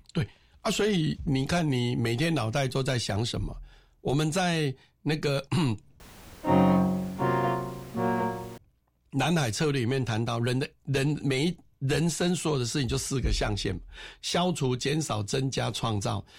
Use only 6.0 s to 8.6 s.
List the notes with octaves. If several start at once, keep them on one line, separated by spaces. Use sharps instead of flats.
F#2 C#3 F#3 C4 D#4
C3 F#3 A#3 F4
A#2 F#3 A#3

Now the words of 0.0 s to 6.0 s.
对啊，所以你看，你每天脑袋都在想什么？我们在那个